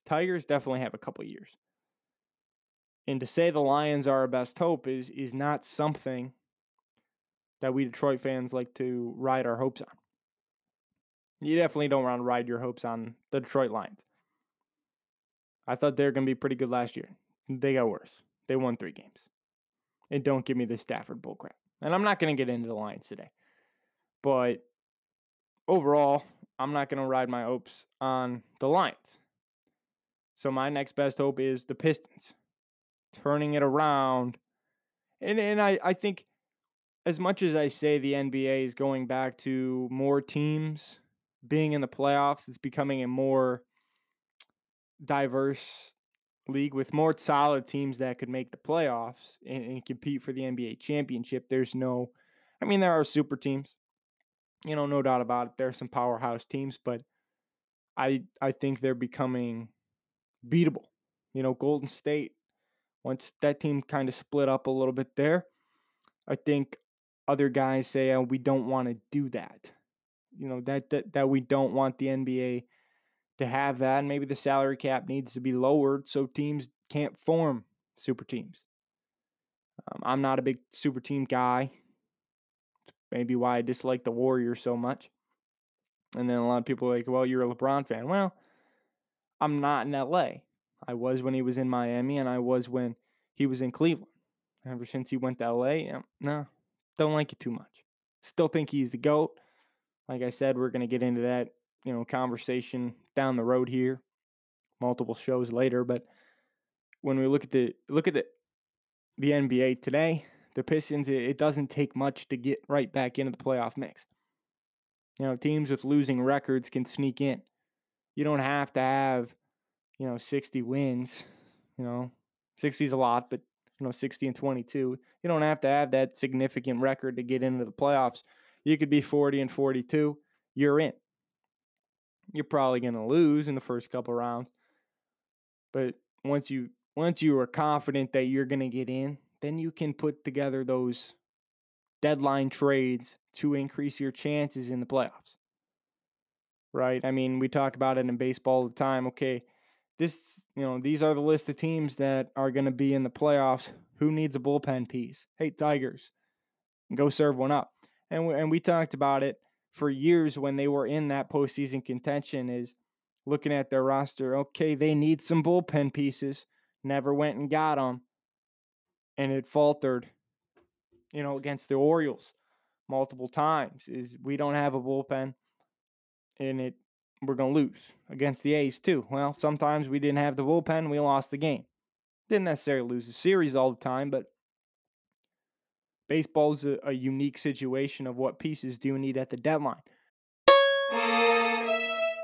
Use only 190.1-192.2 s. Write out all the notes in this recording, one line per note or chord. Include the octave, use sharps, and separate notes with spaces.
C#5
A#3 A4 D#6
E5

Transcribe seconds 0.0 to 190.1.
Tigers definitely have a couple years. And to say the Lions are our best hope is is not something that we Detroit fans like to ride our hopes on. You definitely don't want to ride your hopes on the Detroit Lions. I thought they were going to be pretty good last year. They got worse. They won three games. And don't give me the Stafford bullcrap. And I'm not going to get into the Lions today. But overall, I'm not going to ride my hopes on the Lions. So my next best hope is the Pistons turning it around. And and I, I think as much as I say the NBA is going back to more teams being in the playoffs, it's becoming a more diverse league with more solid teams that could make the playoffs and, and, compete for the NBA championship. There's no, I mean, there are super teams, you know, no doubt about it. There are some powerhouse teams, but I I think they're becoming beatable. You know, Golden State, once that team kind of split up a little bit there, I think other guys say, oh, we don't want to do that. You know, that, that that we don't want the NBA to have that. And maybe the salary cap needs to be lowered so teams can't form super teams. Um, I'm not a big super team guy. Maybe why I dislike the Warriors so much. And then a lot of people are like, well, you're a LeBron fan. Well, I'm not in LA. I was when he was in Miami, and I was when he was in Cleveland. Ever since he went to LA, yeah, no, don't like it too much. Still think he's the GOAT. Like I said, we're going to get into that, you know, conversation down the road here, multiple shows later. But when we look at the look at the the NBA today, the Pistons, it, doesn't take much to get right back into the playoff mix. You know, teams with losing records can sneak in you don't have to have, you know, 60 wins. You know, 60 is a lot, but you know, 60 and 22. You don't have to have that significant record to get into the playoffs. You could be 40 and 42. You're in. You're probably going to lose in the first couple rounds. But once you once you are confident that you're going to get in, then you can put together those deadline trades to increase your chances in the playoffs right? I mean, we talk about it in baseball all the time. Okay, this, you know, these are the list of teams that are going to be in the playoffs. Who needs a bullpen piece? Hey, Tigers, go serve one up. And we, and we talked about it for years when they were in that postseason contention. Is looking at their roster. Okay, they need some bullpen pieces. Never went and got them, and it faltered. You know, against the Orioles multiple times. Is we don't have a bullpen and it we're to lose against the A's too. Well, sometimes we didn't have the bullpen, we lost the game. Didn't necessarily lose the series all the time, but baseball's a, a unique situation of what pieces do you need at the deadline.